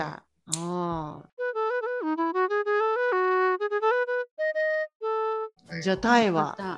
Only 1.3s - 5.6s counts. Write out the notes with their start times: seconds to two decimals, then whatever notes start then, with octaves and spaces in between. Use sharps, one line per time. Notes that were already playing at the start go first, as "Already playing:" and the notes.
1.38 B4
1.54 A4
1.70 B4
1.82 A4
1.86 B4
2.02 D#4
2.17 E4
2.33 F#4
2.49 G#4
2.65 G#4
2.80 A4
2.96 B4
3.12 F#4
3.60 G#4
3.70 G#4
3.81 A4
3.91 B4
4.07 B4
4.38 D#5
4.55 D#5
5.01 A4